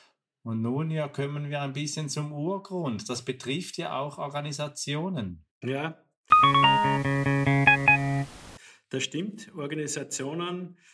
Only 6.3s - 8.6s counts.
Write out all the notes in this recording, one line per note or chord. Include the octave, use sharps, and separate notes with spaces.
D#6
C#3 C#6
C#6
G#3 A#5
C#3
C#3
C#3
C#3
C#3 G#5
C#3 G#5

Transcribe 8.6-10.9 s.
das stimmt. Organisationen